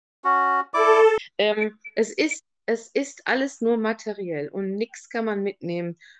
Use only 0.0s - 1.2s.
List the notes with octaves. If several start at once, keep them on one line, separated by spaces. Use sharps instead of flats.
C#4 F#4
E4 A4 D5 D6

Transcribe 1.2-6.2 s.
Ähm, es ist es ist alles nur materiell und nichts kann man mitnehmen